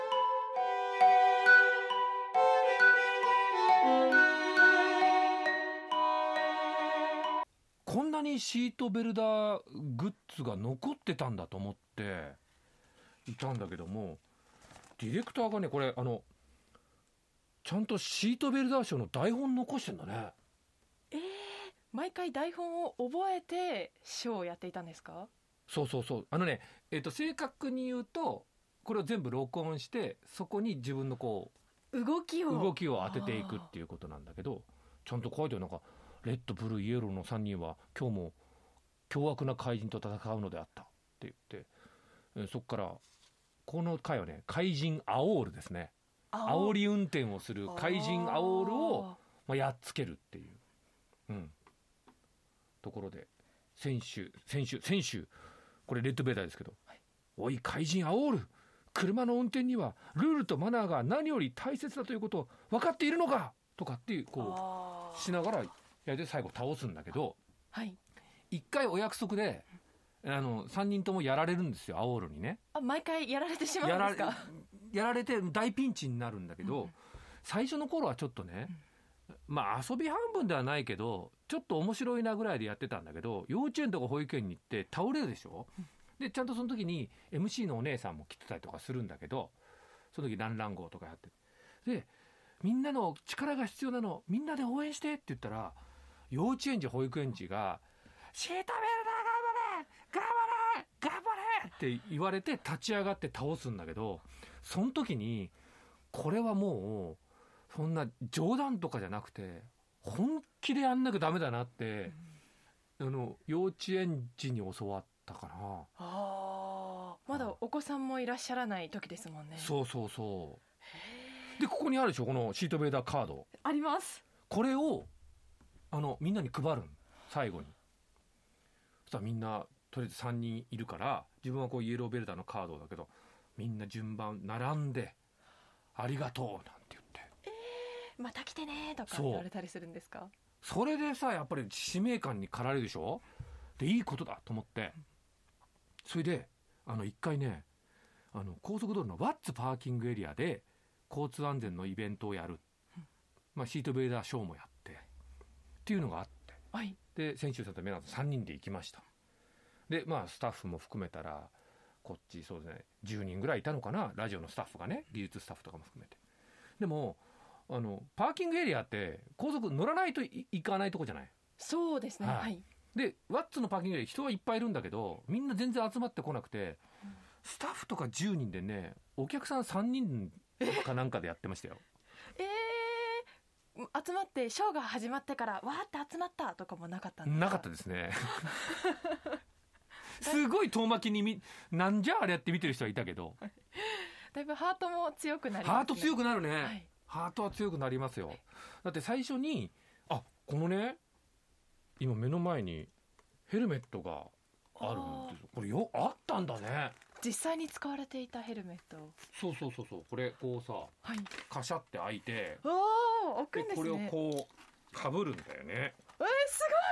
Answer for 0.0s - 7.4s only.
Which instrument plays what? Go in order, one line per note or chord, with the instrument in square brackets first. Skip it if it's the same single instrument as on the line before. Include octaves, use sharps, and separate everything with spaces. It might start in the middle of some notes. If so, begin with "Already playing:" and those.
Already playing: [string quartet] A4 C5
[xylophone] B5
[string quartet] G4 B4 [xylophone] F#5
[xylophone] F#5
F#6
B5
[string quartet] A4 C5 [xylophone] F#5
[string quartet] G4 B4
[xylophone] F#6
[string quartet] G4 B4
[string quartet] G4 B4 [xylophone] B5
[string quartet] F#4 A4
[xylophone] F#5
[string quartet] C4 E4
[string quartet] D#4 F#4 [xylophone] F#6
[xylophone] F#6
F#5
D#5
[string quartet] D#4 F#4 [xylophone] B5
[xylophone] D#5
D#5
B5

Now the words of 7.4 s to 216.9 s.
こんなにシートベルダーグッズが残ってたんだと思っていたんだけどもディレクターがねこれあのちゃんとシートベルダーショーの台本残してんだね。えー、毎回台本を覚えてショーをやっていたんですか？そうそうそう。あのね、えーと正確に言うとこれを全部録音してそこに自分のこう動きを。動きを当てていくっていうことなんだけどちゃんと書いてある。なんか レッドブルーイエローの3人は今日も 凶悪な怪人と戦うのであった。って言って、えー、そこからこの回はね怪人アオールですね煽り運転をする怪人アオールをまあ、やっつけるっていう、うん、ところで選手選手選手。これレッドベーダーですけど「はい、おい怪人アオール車の運転にはルールとマナーが何より大切だということを分かっているのかとかっていうこうしながらやりて最後倒すんだけど、はい、1回お約束で あの3人ともやられるんですよアオールにね。あ毎回やられてしまうんですか？やられて大ピンチになるんだけど、うん、最初の頃はちょっとね、うん、まあ遊び半分ではないけどちょっと面白いなぐらいでやってたんだけど幼稚園とか保育園に行って倒れるでしょ、うん。でちゃんとその時に MC のお姉さんも来てたりとかするんだけど その時ランラン号とかやって。でみんなの力が必要なのみんなで応援してって言ったら幼稚園児保育園児が「シートベルト頑張れ頑張れ頑張れ!」って言われて立ち上がって倒すんだけどその時にこれはもうそんな冗談とかじゃなくて本気でやんなきゃダメだなって、あの幼稚園児に教わったかな。あまだお子さんもいらっしゃらない時ですもんね。そうそうそう。でここにあるでしょ？このシートベーダーカード。あります。これをあのみんなに配る最後に。そしたらみんなとりあえず3人いるから自分はこうイエローベルダーのカードだけど みんな順番並んで「ありがとう」なんて言って「えー、また来てね」とか言われたりするんですか？それでさやっぱり使命感に駆られるでしょ？でいいことだと思って。それで あの1回ね あの高速道路のワッツパーキングエリアで交通安全のイベントをやる、まあ、シートベーダーショーもやって。っ ていうのがあって、はい、で先週さんと皆さん3人で行きました でまあスタッフも含めたら こっちそうですね10人ぐらいいたのかなラジオのスタッフがね技術スタッフとかも含めて。でもあのパーキングエリアって高速乗らないといかないとこじゃない？そうですねはい、はい。でワッツのパーキングで人はいっぱいいるんだけどみんな全然集まってこなくて スタッフとか10人でねお客さん3人 かなんかでやってましたよ。えー、集まってショーが始まってからわーって集まったとかもなかったなかったですね。すごい遠巻きにみなんじゃあれやって見てる人はいたけど。だいぶハートも強くなります、ね、ハート強くなるね、はい、ハートは強くなりますよ。だって最初にあこのね今目の前にヘルメットがあるんですよ。これよあったんだね。実際に使われていたヘルメットそうそうそうそう。これこうさ、はい、カシャって開いておお置くんですね。これをこうかぶるんだよね。えー、す